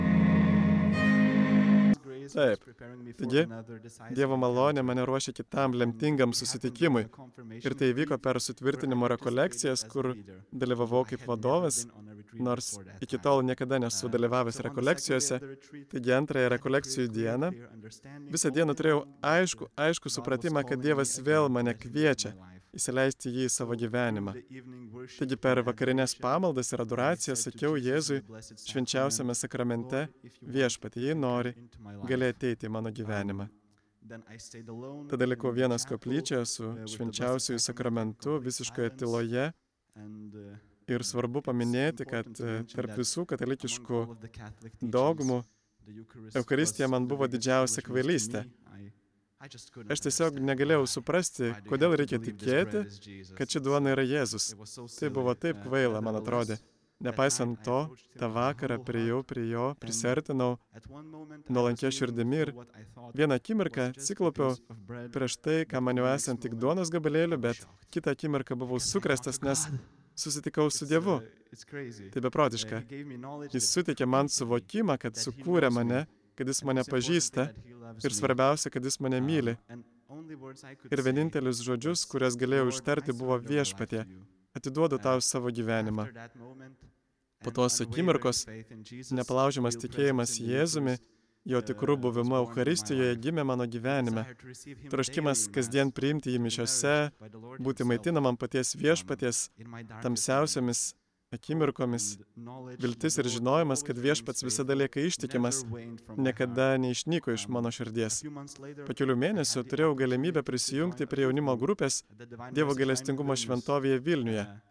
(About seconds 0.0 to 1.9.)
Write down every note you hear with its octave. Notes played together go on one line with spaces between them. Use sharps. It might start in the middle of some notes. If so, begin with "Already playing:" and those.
Already playing: F2 D#3 G#3
G#2 D#3 G#3 C4 D#5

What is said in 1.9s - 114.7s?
Taip. Taigi, Dievo malonė mane ruošia kitam lemtingam susitikimui. Ir tai vyko per sutvirtinimo rekolekcijas, kur dalyvavau kaip vadovas, nors iki tol niekada nesu dalyvavęs rekolekcijose. Taigi antrąją rekolekcijų dieną visą dieną turėjau aišku, aišku supratimą, kad Dievas vėl mane kviečia įsileisti jį į savo gyvenimą. Taigi per vakarinės pamaldas ir adoraciją sakiau Jėzui švenčiausiame sakramente, viešpatį, jei nori, gali ateiti į mano gyvenimą. Tada likau vienas koplyčioje su švenčiausiųjų sakramentu visiškoje tyloje ir svarbu paminėti, kad e, tarp visų katalikiškų dogmų Eucharistija man buvo didžiausia kvailystė. Aš tiesiog negalėjau suprasti, kodėl reikia tikėti, kad ši duona yra Jėzus. Tai buvo taip kvaila, man atrodė. Nepaisant to, tą vakarą priejau prie jo, prisertinau. nuolankia širdimi ir vieną akimirką atsiklaupiau prieš tai, ką maniau esant tik duonos gabalėliu, bet kitą akimirką buvau sukrestas, nes susitikau su Dievu. Tai beprotiška. Jis suteikė man suvokimą, kad sukūrė mane, kad jis mane pažįsta ir svarbiausia, kad jis mane myli. Ir vienintelis žodžius, kuriuos galėjau ištarti, buvo viešpatie. Atiduodu tau savo gyvenimą. Po tos akimirkos nepalaužiamas tikėjimas Jėzumi, jo tikrų buvimu Euharistijoje gimė mano gyvenime. Troškimas kasdien priimti jį mišiose, būti maitinamam paties viešpaties tamsiausiamis akimirkomis, viltis ir žinojimas, kad viešpats visada lieka ištikimas, niekada neišnyko iš mano širdies. Po kelių mėnesių turėjau galimybę prisijungti prie jaunimo grupės Dievo gailestingumo šventovėje Vilniuje.